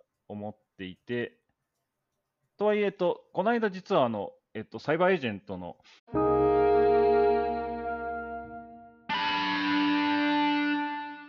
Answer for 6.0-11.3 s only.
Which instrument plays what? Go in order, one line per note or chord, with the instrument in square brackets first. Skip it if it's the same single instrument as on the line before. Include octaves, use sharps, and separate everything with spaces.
[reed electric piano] C2 D#4 D#6 [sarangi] A#3 [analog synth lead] G#4
[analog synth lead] F5
[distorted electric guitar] D4 B5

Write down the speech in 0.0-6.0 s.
思っていて、とはいえ、と、この間実は、あの、えっと、サイバーエージェントの